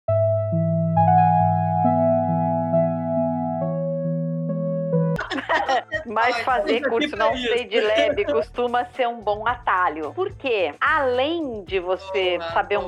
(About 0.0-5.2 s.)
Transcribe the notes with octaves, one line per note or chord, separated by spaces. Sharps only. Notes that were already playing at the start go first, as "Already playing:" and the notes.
G#2 E5
E3
G#2 G#5
F#5
G#5
G#2
B3 E5
E3
E3 E5
B3
E3 C#5
E3
G#3 C#5
E3 B4